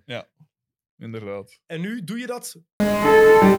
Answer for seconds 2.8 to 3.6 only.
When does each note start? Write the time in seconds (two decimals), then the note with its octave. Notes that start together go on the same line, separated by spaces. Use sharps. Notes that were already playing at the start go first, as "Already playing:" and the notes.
Already playing: G#3
3.02 A4
3.42 G3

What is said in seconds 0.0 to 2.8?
Ja, inderdaad. En nu doe je dat